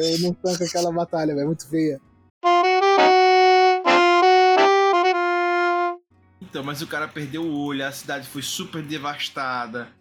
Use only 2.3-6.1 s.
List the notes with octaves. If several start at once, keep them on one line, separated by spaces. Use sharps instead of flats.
F4
F#4
G4
C#4 D#4 F#4
C4 D4 F4
F#4
D4 E4 G4
F4
F#4
F4